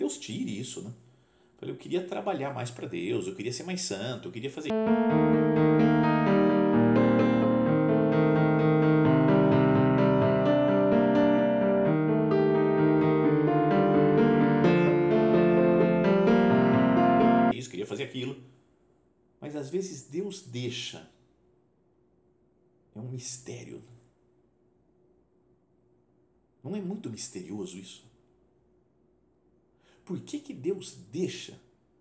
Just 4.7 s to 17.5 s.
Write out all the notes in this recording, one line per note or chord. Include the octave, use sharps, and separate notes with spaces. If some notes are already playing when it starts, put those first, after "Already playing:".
Already playing: A3
A#3
D#3
A#3
D#3
A#3
D#4
G3
G3
A#2
C4
C4
C4
D#3
A3
D#3
D#3
D#3
D#3
C3
G3
C3
C3
G3
C3
D4
G3
A#3
D4
D4
G3
D#3
A3
G4
D#4
D#3
D#3
D3
F4
G3
D3
A#3
D3
F3
F3
A3
F3
C4
F3
G3
A#3
C3
C3
F4
A#3